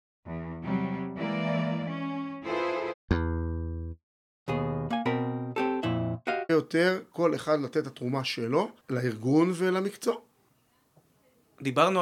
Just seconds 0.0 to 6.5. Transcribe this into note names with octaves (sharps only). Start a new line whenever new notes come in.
E2
C3 F#3 G3
E3 G#3 A#3 E4 D5
C#4
E4 F4 G#4 A4 B4 C5
E2
D#2 B2 G#4
A#3 G#5
B2 C4 A#4 B5
C4 G4 A4
F2 A#2 E4 E5
F#4 G4 D#5 F5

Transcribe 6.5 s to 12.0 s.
יותר, כל אחד לתת את התרומה שלו לארגון ולמקצוע. דיברנו